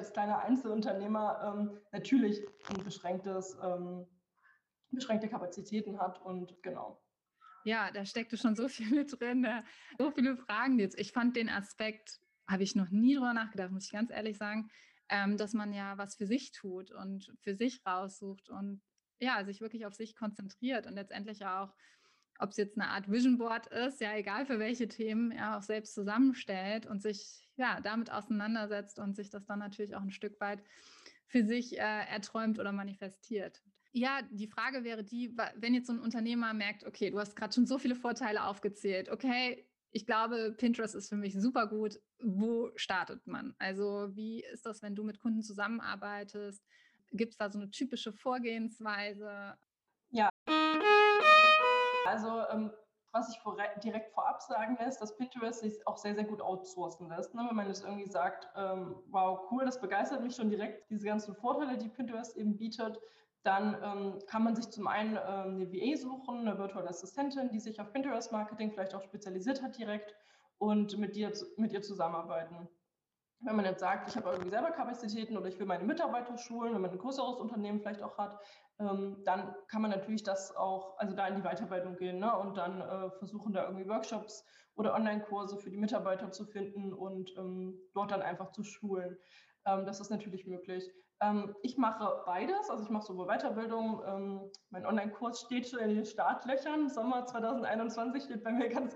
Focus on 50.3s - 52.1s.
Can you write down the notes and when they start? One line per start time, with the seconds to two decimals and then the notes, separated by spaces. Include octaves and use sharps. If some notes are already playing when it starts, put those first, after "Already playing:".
50.48 D#4
50.83 G#4
51.22 D#5
51.60 B4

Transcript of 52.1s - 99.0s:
also ähm, was ich vor, direkt vorab sagen lässt, dass Pinterest sich auch sehr, sehr gut outsourcen lässt. Ne? Wenn man jetzt irgendwie sagt, ähm, wow, cool, das begeistert mich schon direkt, diese ganzen Vorteile, die Pinterest eben bietet, dann ähm, kann man sich zum einen ähm, eine VA suchen, eine virtuelle Assistentin, die sich auf Pinterest-Marketing vielleicht auch spezialisiert hat direkt und mit, dir, mit ihr zusammenarbeiten. Wenn man jetzt sagt, ich habe irgendwie selber Kapazitäten oder ich will meine Mitarbeiter schulen, wenn man ein größeres Unternehmen vielleicht auch hat, ähm, dann kann man natürlich das auch, also da in die Weiterbildung gehen ne? und dann äh, versuchen, da irgendwie Workshops oder Online-Kurse für die Mitarbeiter zu finden und ähm, dort dann einfach zu schulen. Ähm, das ist natürlich möglich. Ähm, ich mache beides, also ich mache sowohl Weiterbildung, ähm, mein Online-Kurs steht schon in den Startlöchern, Sommer 2021 steht bei mir ganz